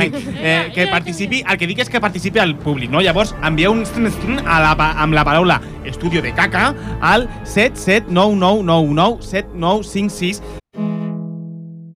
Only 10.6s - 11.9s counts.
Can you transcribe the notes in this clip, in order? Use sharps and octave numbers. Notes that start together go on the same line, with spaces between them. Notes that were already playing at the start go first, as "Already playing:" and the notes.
E3 G#3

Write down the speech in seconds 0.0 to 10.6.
arranqui. Eh, que participi, el que dic és que participi al públic, no? Llavors, envieu un strin, strin a la, amb la paraula estudio de caca al 77999997956